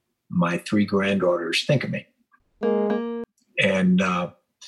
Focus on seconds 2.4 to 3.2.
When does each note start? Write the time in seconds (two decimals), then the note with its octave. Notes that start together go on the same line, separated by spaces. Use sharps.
2.62 G#3 A#3
2.90 A#3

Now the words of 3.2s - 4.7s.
And uh,